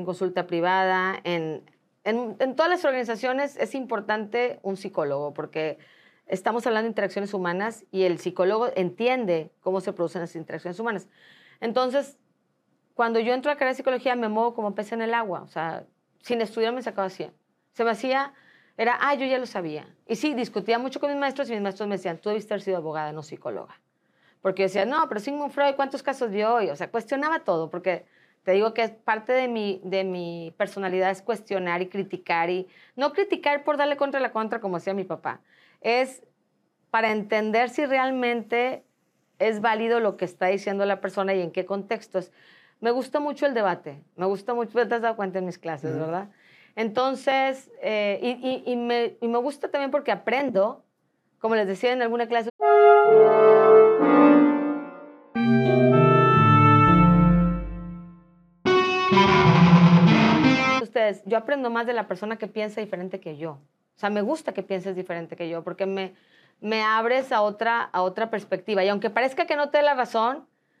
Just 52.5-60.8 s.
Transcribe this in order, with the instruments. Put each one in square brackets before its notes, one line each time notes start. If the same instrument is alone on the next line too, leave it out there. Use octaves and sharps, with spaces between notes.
[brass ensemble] G#4 F5
D#3 G3 A3 F4 A4
F3 F#3 A#3 B3 C#4 D4
[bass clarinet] C3 [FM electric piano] A#3 [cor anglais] G5
[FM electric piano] B3 F4 F#4 [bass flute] D#5
[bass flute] D#3 [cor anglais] A4
[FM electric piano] A2 F#3 A3 [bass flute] D3
[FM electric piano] G1 E4 [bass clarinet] F3
[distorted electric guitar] F#4
G3 B5
D#2
E3 F3
D#3 A3
C4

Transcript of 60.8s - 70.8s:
a ustedes, yo aprendo más de la persona que piensa diferente que yo. O sea, me gusta que pienses diferente que yo, porque me, me abres a otra, a otra perspectiva. Y aunque parezca que no te dé la razón,